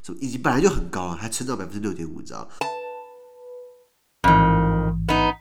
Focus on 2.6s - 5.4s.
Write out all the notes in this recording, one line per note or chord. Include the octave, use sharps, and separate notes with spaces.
B4 A5
A1 F2 G#2 D#3 E3
B3 D#4